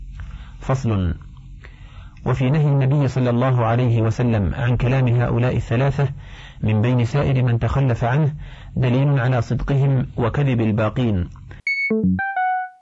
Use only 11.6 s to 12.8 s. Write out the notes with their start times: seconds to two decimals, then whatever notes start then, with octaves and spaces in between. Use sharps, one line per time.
11.67 C#7
11.91 A3
12.04 F#2
12.19 G5
12.36 F#5